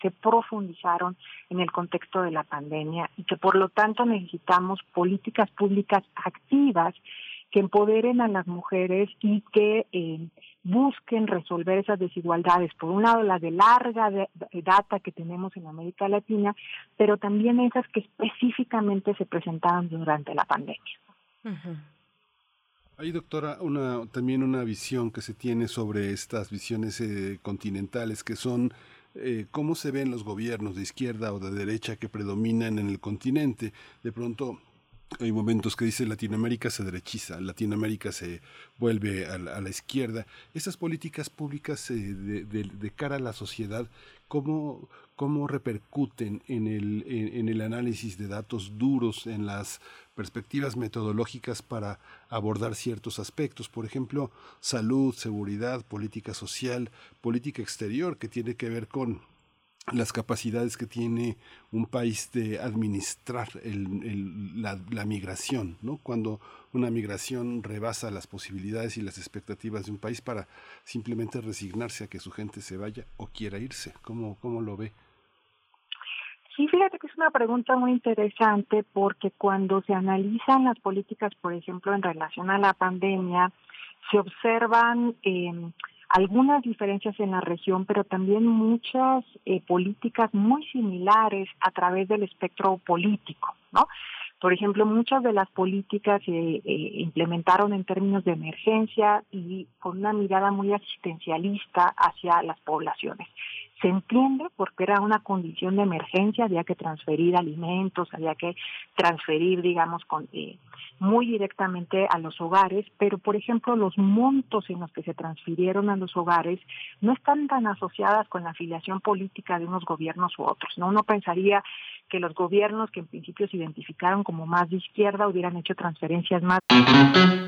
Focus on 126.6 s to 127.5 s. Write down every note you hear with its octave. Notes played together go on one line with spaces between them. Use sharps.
B2
C3
C#3
F#3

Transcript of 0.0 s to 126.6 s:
se profundizaron en el contexto de la pandemia y que por lo tanto necesitamos políticas públicas activas que empoderen a las mujeres y que eh, busquen resolver esas desigualdades. Por un lado, las de larga de, de data que tenemos en América Latina, pero también esas que específicamente se presentaron durante la pandemia. Hay, doctora, una, también una visión que se tiene sobre estas visiones eh, continentales que son eh, cómo se ven los gobiernos de izquierda o de derecha que predominan en el continente. De pronto hay momentos que dice Latinoamérica se derechiza, Latinoamérica se vuelve a la, a la izquierda. Esas políticas públicas eh, de, cara a la sociedad, ¿cómo, cómo repercuten en el, en, el análisis de datos duros, en las perspectivas metodológicas para abordar ciertos aspectos? Por ejemplo, salud, seguridad, política social, política exterior, que tiene que ver con las capacidades que tiene un país de administrar el, la, la, migración, ¿no? Cuando una migración rebasa las posibilidades y las expectativas de un país para simplemente resignarse a que su gente se vaya o quiera irse. ¿Cómo, cómo lo ve? Sí, fíjate que es una pregunta muy interesante porque cuando se analizan las políticas, por ejemplo, en relación a la pandemia, se observan eh, algunas diferencias en la región, pero también muchas eh, políticas muy similares a través del espectro político, ¿no? Por ejemplo, muchas de las políticas se eh, implementaron en términos de emergencia y con una mirada muy asistencialista hacia las poblaciones. Se entiende porque era una condición de emergencia, había que transferir alimentos, había que transferir, digamos, con, eh, muy directamente a los hogares, pero por ejemplo los montos en los que se transfirieron a los hogares no están tan asociadas con la afiliación política de unos gobiernos u otros. No, uno pensaría que los gobiernos que en principio se identificaron como más de izquierda hubieran hecho transferencias más